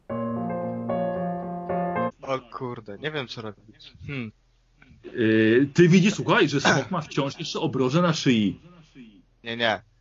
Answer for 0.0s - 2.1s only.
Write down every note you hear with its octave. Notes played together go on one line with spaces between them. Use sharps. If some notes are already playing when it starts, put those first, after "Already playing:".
A#2 C#5
F3
C5
A#2
F3 C#5
F3
F3
F3 C#5
A#2 C5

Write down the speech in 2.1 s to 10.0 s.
O kurde, nie wiem co robić. Hmm. E, ty widzisz, słuchaj, że smok ma wciąż jeszcze obroże na szyi. Nie, nie.